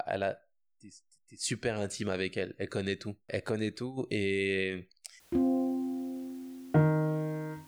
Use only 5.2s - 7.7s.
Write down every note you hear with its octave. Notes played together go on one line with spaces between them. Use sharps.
C4 F4
D#3